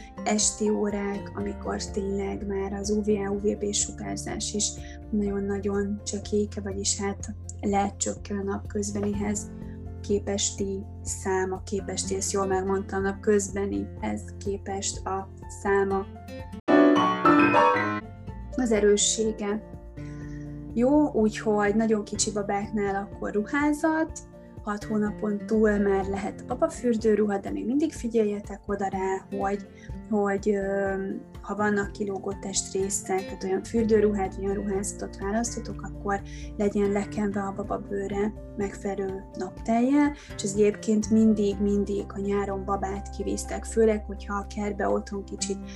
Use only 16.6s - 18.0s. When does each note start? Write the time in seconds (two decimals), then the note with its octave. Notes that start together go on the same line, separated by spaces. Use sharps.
16.68 F3 B3 C#4 D4 E4 F#4
16.96 B1 C#6 F#7
17.24 E2 D4 E6
17.38 C2 A2 G6 D#7
17.53 B4 D5 G#5 A#5 C#6
17.73 G#2 B6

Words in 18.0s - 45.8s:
az erőssége. Jó, úgyhogy nagyon kicsi babáknál akkor ruházat, 6 hónapon túl már lehet apafürdőruha, de még mindig figyeljetek oda rá, hogy, hogy ha vannak kilógott testrészek, tehát olyan fürdőruhát, olyan ruházatot választotok, akkor legyen lekenve a bababőre megfelelő napteljel, és ez egyébként mindig, mindig a nyáron babát kivíztek, főleg, hogyha a kertbe otthon kicsit